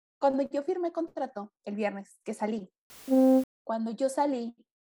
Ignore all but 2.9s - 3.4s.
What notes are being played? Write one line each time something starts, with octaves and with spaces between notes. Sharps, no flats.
C4